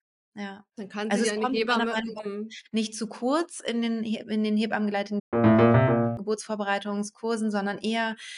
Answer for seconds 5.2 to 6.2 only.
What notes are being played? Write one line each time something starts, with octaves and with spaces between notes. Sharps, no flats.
A#2
A2
A#2
C3
A#2